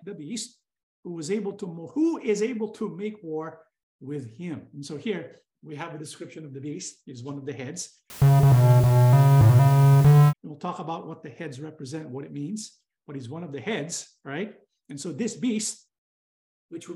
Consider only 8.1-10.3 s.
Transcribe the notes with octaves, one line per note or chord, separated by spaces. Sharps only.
C#3
C#3
B2
B2
C#3
A2
B2
C#3
D3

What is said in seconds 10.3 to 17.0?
And we'll talk about what the heads represent, what it means, but he's one of the heads, right? And so this beast, which will